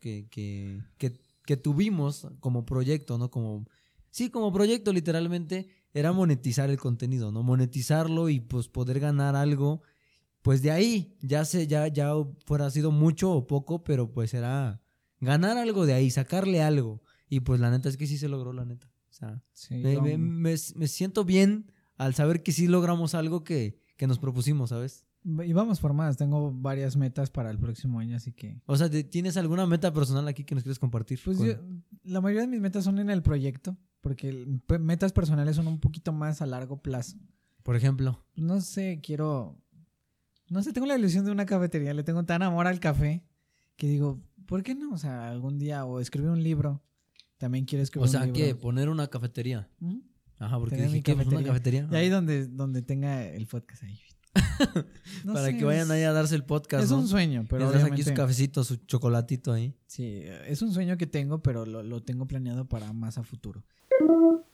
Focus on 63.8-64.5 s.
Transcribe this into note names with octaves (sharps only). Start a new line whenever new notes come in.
C5
D#4
E4